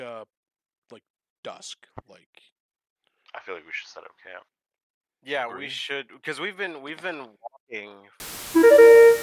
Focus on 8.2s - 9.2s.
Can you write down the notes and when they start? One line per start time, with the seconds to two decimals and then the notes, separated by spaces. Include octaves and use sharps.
8.56 E4
8.63 A#4
8.71 D5
8.78 A#4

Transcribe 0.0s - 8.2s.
uh, like dusk. Like I feel like we should set up camp. Yeah, we should because we've been we've been walking